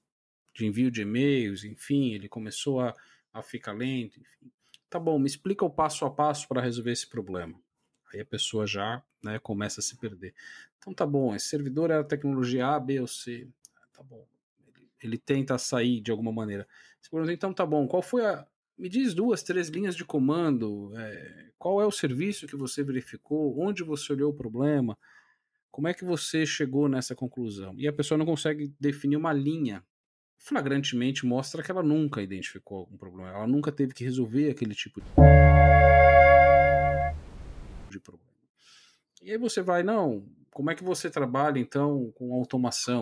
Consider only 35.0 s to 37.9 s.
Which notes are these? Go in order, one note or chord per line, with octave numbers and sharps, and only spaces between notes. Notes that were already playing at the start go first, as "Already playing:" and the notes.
D#2 D3 C#5 F5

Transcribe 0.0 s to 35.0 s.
de envio de e-mails, enfim, ele começou a, a ficar lento, enfim. Tá bom, me explica o passo a passo para resolver esse problema. Aí a pessoa já né, começa a se perder. Então tá bom, esse servidor era tecnologia A, B ou C. Tá bom ele tenta sair de alguma maneira. então tá bom, qual foi a. Me diz duas, três linhas de comando. É, qual é o serviço que você verificou? Onde você olhou o problema? Como é que você chegou nessa conclusão? E a pessoa não consegue definir uma linha flagrantemente mostra que ela nunca identificou algum problema, ela nunca teve que resolver aquele tipo